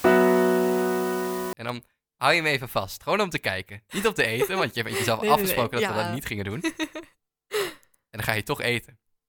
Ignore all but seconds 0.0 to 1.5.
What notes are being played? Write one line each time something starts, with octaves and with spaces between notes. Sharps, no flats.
F#3 B3 F#4 E5